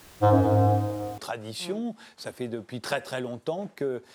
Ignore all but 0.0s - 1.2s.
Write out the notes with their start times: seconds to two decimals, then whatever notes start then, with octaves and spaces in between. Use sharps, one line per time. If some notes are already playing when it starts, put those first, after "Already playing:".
0.22 G#2
0.32 F#2
0.42 G#2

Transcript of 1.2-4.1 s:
traditions. Mm. Ça fait depuis très très longtemps qu'il